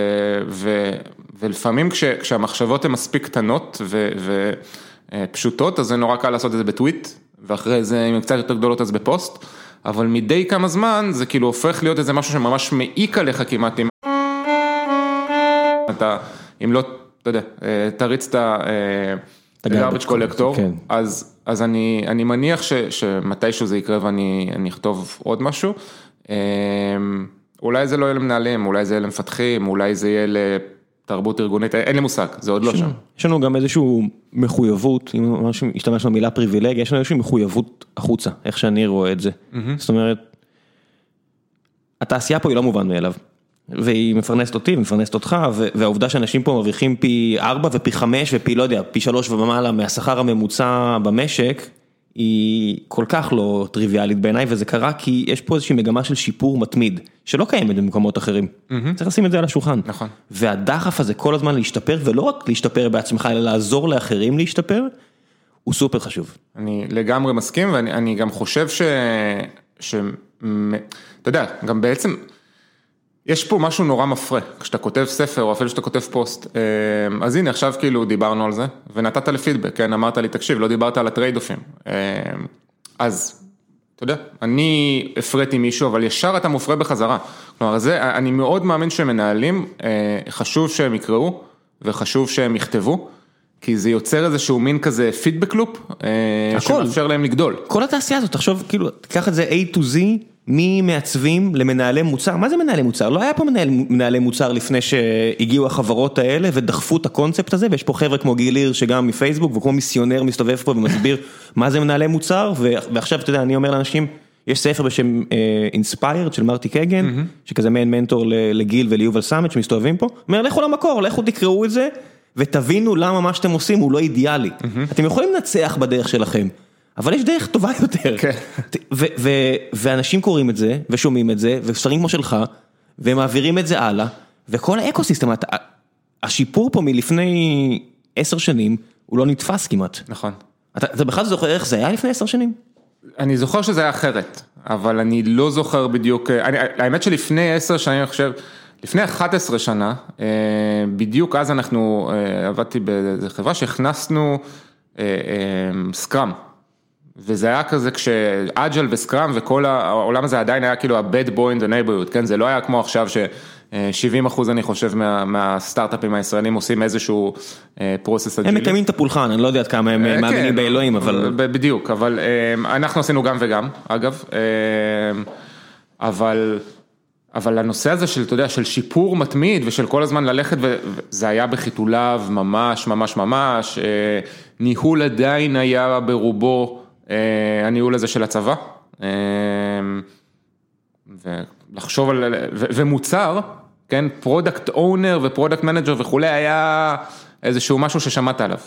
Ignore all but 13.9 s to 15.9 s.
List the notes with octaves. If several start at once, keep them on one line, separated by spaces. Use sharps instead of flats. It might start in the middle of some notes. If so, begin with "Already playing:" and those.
C#4
D4
C#4
D4